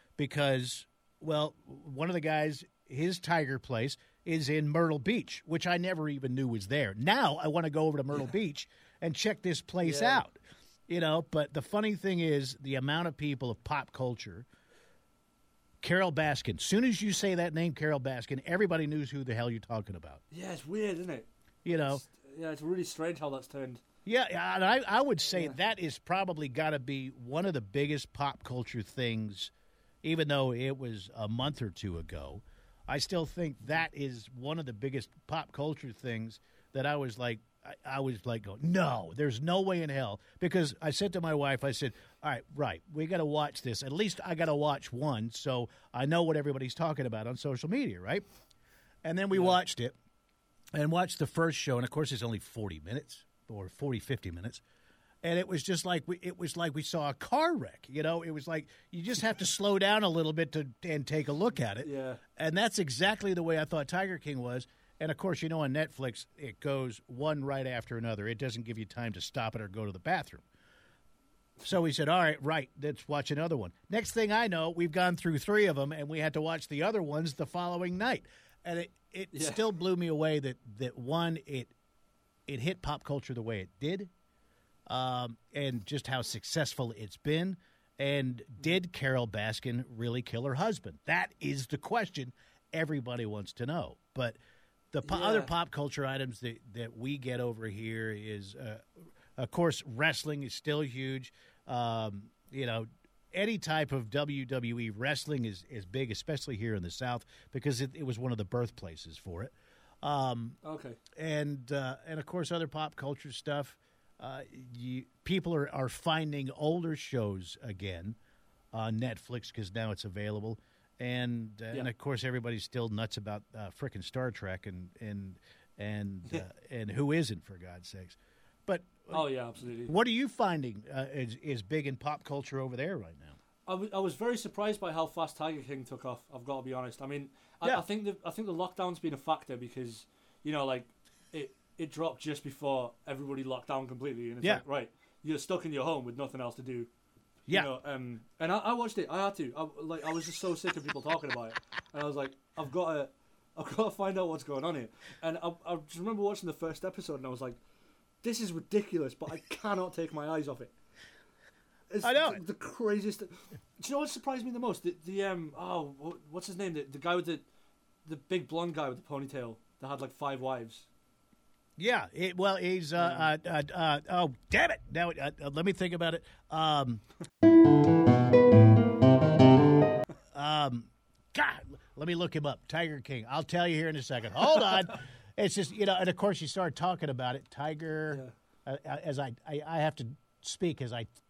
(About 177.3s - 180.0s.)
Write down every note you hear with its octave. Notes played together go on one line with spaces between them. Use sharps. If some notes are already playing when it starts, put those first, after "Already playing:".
E4
D3
E3
B2
B4
A2
A#3
C3
D#3
C3
D3
D#5